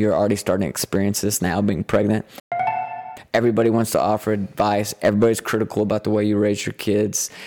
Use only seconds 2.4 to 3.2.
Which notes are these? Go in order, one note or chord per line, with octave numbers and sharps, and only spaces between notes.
F5
F#5
A5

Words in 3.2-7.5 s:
Everybody wants to offer advice. Everybody's critical about the way you raise your kids.